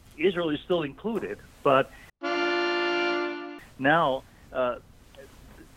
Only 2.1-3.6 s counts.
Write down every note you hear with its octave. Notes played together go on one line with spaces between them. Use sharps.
D4 F4